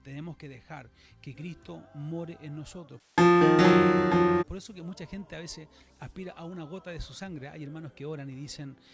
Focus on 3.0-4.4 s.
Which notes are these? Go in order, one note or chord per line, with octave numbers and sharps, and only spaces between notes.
F3
D#3
F#3
F3
F3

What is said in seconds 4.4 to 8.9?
Por eso que mucha gente a veces aspira a una gota de su sangre. Hay hermanos que oran y dicen,